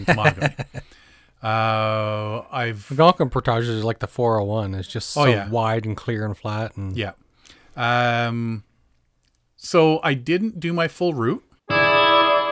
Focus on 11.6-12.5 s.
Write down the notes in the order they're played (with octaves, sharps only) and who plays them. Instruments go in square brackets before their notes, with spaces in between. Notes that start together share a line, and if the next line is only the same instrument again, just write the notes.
[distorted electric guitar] E4 [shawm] G#4 [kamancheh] D5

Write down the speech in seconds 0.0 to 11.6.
in Temagami. uh, I've Algonquin portages is like the 401. It's just so Oh, yeah. wide and clear and flat. And yeah. Um, so I didn't do my full route,